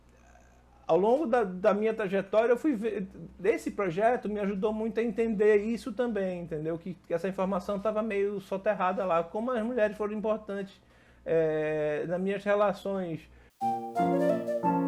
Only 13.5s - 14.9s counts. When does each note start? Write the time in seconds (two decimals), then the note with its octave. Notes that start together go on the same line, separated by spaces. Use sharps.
13.61 A#2 G5
13.95 F3 C#4 F4 A#4 F5
14.11 C#5
14.20 D5
14.30 A#2 E5
14.47 D5
14.63 F3 C#4 F4 A#4 A5